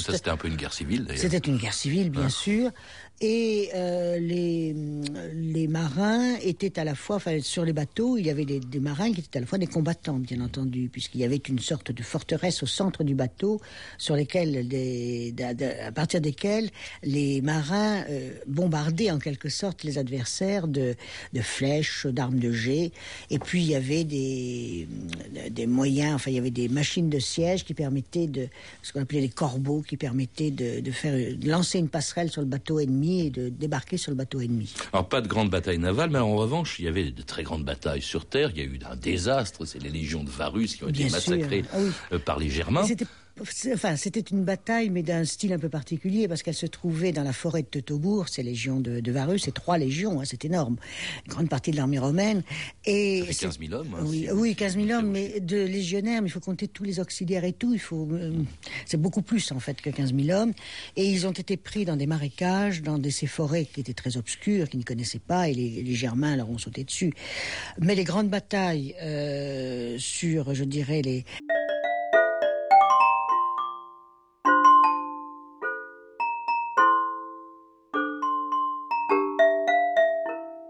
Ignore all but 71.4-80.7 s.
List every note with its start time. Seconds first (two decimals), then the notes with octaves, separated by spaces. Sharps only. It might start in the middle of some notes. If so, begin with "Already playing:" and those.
Already playing: D4
71.49 E5
71.55 D5
71.69 D5
71.84 F5
72.13 F4 A4 C5 E5
72.42 D5
72.71 G5
72.81 D6
72.90 C6
73.00 A#5
73.28 F4 A#4 C6
73.58 D6
74.45 D4 F4 C5 C6
74.64 C6
74.84 A5
75.62 F4 A4 C5
76.20 A#5
76.48 A#5
76.77 E4 A4 C5 C6
77.94 D4 A4 C5 D6
78.22 C6
78.52 C6
78.91 A#5
79.09 D4 G4 A#4 A5
79.39 E5
79.68 F5
79.97 E5
80.26 E4 A#4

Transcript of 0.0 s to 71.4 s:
Ça, c'était un peu une guerre civile, d'ailleurs. C'était une guerre civile, bien Ah. sûr. Et euh, les, les marins étaient à la fois, enfin, sur les bateaux, il y avait des, des marins qui étaient à la fois des combattants, bien entendu, puisqu'il y avait une sorte de forteresse au centre du bateau, sur lesquelles, des, à partir desquelles les marins euh, bombardaient en quelque sorte les adversaires de, de flèches, d'armes de jet. Et puis il y avait des, des moyens, enfin il y avait des machines de siège qui permettaient de, ce qu'on appelait les corbeaux, qui permettaient de, de faire, de lancer une passerelle sur le bateau ennemi et de débarquer sur le bateau ennemi. Alors, pas de grandes batailles navales, mais en revanche, il y avait de très grandes batailles sur Terre. Il y a eu un désastre, c'est les légions de Varus qui ont été Bien massacrées Ah oui. euh, par les Germains. C'était Enfin, c'était une bataille, mais d'un style un peu particulier, parce qu'elle se trouvait dans la forêt de Teutobourg, ces légions de, de Varus, c'est trois légions, hein, c'est énorme, une grande partie de l'armée romaine. Et c'est- 15 000 hommes. hein, oui, si- oui, 15 000 hommes, mais de légionnaires, mais il faut compter tous les auxiliaires et tout. Il faut, euh, c'est beaucoup plus en fait que 15 000 hommes. Et ils ont été pris dans des marécages, dans des, ces forêts qui étaient très obscures, qu'ils ne connaissaient pas, et les, les Germains leur ont sauté dessus. Mais les grandes batailles euh, sur, je dirais, les,